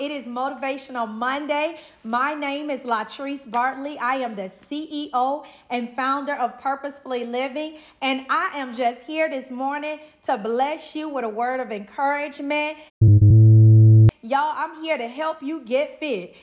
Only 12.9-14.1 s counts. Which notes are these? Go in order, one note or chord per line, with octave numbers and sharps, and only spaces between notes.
A2
G#2
G#2
A2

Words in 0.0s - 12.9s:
It is Motivational Monday. My name is Latrice Bartley. I am the CEO and founder of Purposefully Living, and I am just here this morning to bless you with a word of encouragement.